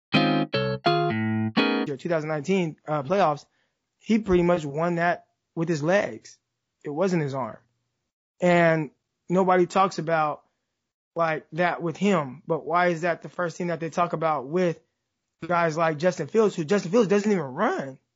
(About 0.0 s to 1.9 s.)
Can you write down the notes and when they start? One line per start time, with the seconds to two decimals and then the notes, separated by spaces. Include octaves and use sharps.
0.14 D#3 G#3 C4 C#4 D#4 F4
0.54 C2 A4 C#5
0.86 D#3 F4 G#4 F5
1.10 A2
1.57 A3 B3 C#4 D#4 G#4 A#4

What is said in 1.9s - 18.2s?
year, 2019 uh, playoffs, he pretty much won that with his legs. It wasn't his arm. And nobody talks about like that with him. But why is that the first thing that they talk about with guys like Justin Fields, who Justin Fields doesn't even run